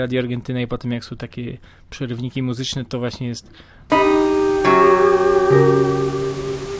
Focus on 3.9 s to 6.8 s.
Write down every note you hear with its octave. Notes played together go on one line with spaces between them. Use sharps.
D#4 G4 B5
F#2 F#3
C#3 A#4